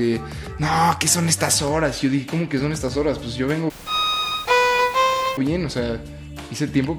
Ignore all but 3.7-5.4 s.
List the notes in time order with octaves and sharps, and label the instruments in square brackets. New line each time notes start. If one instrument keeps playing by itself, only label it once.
[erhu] D#6
B4
C5